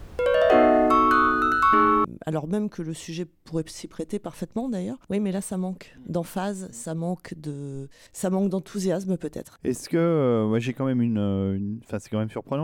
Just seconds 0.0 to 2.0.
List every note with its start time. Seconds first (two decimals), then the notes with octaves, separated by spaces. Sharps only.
0.19 B4
0.26 C#5
0.34 D#5
0.42 E5
0.50 B3 D#4 F#4 A4 D#5 F#5
0.90 C#6 E6
1.11 D#6 F#6
1.42 E6
1.52 F#6
1.62 C#6 E6
1.72 A3 D#4 G#4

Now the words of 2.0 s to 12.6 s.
Alors même que le sujet pourrait s'y prêter parfaitement d'ailleurs. Oui, mais là, ça manque d'emphase, ça manque de. Ça manque d'enthousiasme peut-être. Est-ce que euh, moi j'ai quand même une, euh, une- enfin c'est quand même surprenant